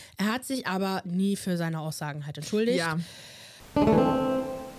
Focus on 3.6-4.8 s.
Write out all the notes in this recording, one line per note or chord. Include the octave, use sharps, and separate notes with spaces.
D4
G#3
A3
E3
C4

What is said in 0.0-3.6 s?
Er hat sich aber nie für seine Aussagen halt entschuldigt. Ja.